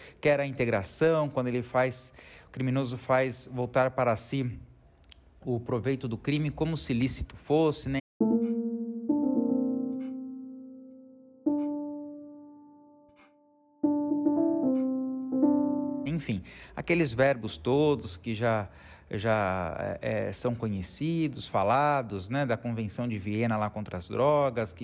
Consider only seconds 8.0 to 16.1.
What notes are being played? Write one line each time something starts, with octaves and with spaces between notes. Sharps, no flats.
A3
A#3
D4
C4
A#3
C4
D4
D4
D4
D4
E4
C4
C4
D4